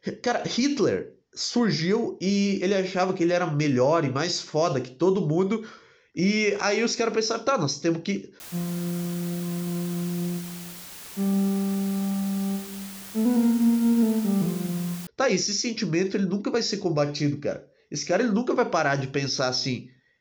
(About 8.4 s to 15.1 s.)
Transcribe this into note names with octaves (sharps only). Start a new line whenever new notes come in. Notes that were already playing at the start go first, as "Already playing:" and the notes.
F3
G3
A3
B3
A#3
A#3
A#3
A#3
A3
G3
E3
F3